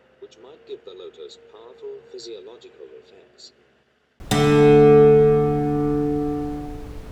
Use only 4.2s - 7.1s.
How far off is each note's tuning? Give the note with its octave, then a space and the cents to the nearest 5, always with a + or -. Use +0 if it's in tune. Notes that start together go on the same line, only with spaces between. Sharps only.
D3 +0 A3 +0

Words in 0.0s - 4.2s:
which might give the lotus powerful physiological effects.